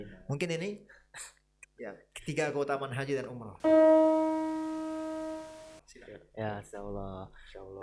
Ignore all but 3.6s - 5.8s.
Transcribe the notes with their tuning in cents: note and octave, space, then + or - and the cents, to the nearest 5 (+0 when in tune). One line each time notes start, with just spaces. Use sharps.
D#4 +25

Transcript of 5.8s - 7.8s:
Silakan. Ya, insya Allah. Insya Allah.